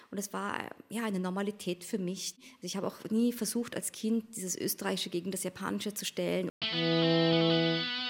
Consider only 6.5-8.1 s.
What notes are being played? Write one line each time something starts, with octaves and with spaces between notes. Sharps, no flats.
A3
E3 B3
C4
B3
A3
B3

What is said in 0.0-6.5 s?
und es war ja eine Normalität für mich. Also ich habe auch nie versucht als Kind dieses Österreichische gegen das Japanische zu stellen